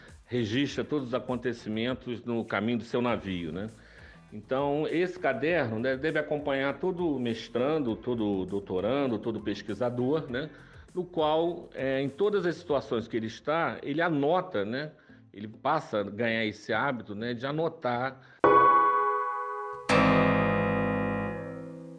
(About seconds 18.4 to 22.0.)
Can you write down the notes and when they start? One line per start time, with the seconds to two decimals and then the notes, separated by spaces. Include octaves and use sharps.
18.44 G#4 B4 C#6
19.89 G#1 E3 C4 D#4